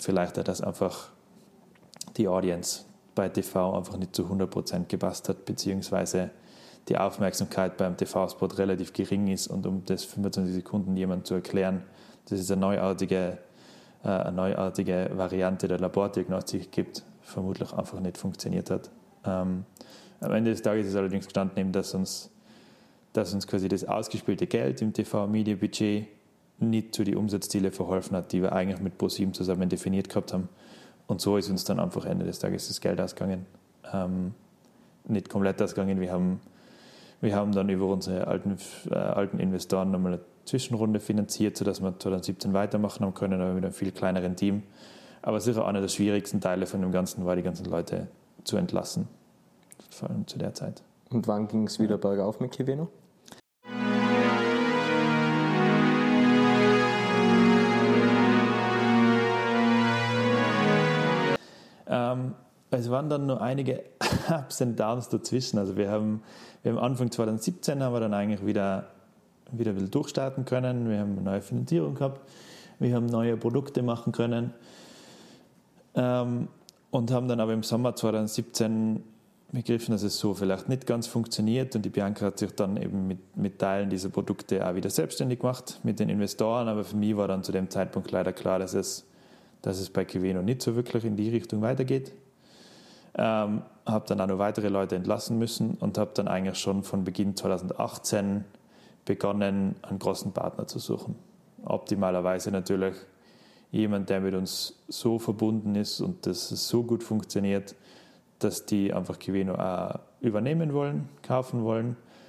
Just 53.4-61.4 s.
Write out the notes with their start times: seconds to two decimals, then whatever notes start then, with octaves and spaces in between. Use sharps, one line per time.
53.62 A#2 G#3 B3 B4
54.03 A#4
54.43 D#3 A#3 B4
54.83 A#4
55.24 D#3 G#3 B3 F#4
55.65 G#4
56.05 B2 G#3 B3 G#4
56.86 A#2 F#3 A#3
57.66 A#2 G#3 B3 A#4
58.06 F#4
58.47 A#2 A#3 F#4
58.87 A#4
59.27 A#2 A#3 B4
60.08 D#3 G#3 B3 C#5
60.48 B4
60.88 C#3 F#3 A#3 A#4